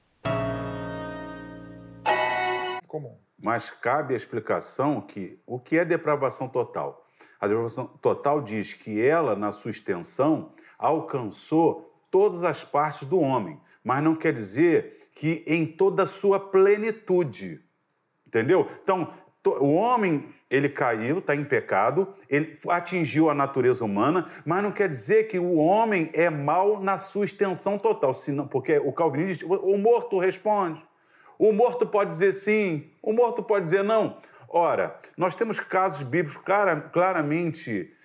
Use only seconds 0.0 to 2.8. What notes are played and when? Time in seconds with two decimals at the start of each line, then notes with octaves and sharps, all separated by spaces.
0.25 A#1 C#3 D#4 E5
2.06 F#4 D#5 F#5 G#5 A5 B5